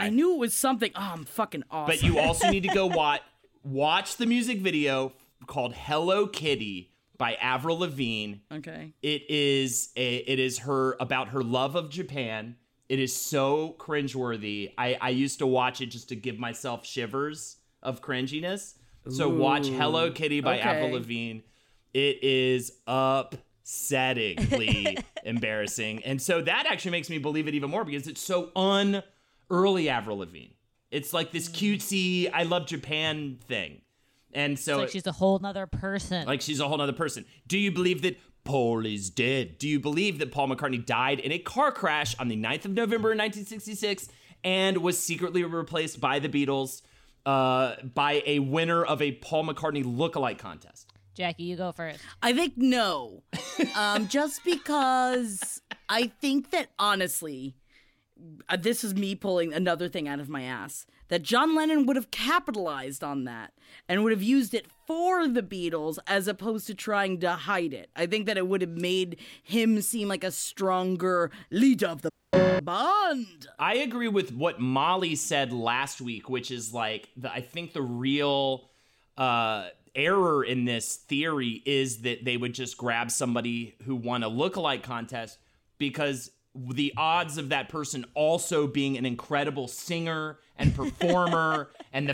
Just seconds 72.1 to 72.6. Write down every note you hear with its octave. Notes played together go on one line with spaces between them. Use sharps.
A1 F#3 C#5